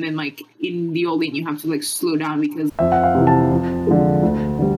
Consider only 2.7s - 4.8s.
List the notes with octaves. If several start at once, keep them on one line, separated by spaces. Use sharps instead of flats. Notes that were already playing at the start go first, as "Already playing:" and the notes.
F2 E5
F#5
F5
C3 E3
A5
F2
D3 F3 G#3
D2
D3 G3